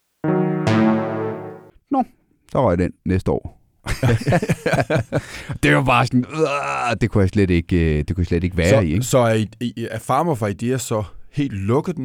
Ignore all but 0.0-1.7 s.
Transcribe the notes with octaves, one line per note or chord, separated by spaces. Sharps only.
D#3 F#3
A2